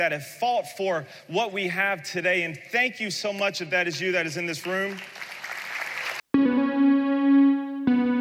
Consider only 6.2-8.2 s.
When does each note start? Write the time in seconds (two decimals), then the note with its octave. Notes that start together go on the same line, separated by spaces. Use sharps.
6.34 C#4
6.45 B3
6.57 C#4
7.87 B3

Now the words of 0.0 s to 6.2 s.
that have fought for what we have today. And thank you so much if that is you that is in this room.